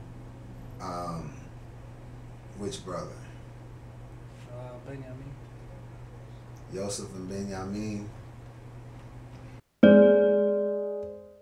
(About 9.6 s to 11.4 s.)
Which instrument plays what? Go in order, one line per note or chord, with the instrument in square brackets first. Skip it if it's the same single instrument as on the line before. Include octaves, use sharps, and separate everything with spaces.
[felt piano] G#3 [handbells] C5 D5